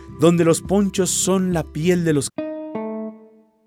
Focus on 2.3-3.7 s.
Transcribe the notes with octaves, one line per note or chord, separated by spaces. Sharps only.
D#4
A3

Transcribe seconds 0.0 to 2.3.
donde los ponchos son la piel de los